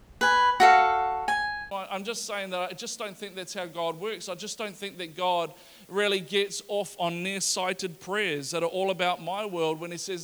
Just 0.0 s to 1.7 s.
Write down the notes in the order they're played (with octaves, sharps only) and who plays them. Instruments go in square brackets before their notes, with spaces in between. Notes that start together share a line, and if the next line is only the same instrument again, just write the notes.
[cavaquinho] B4 G#5
F#4 A4 F5
G#5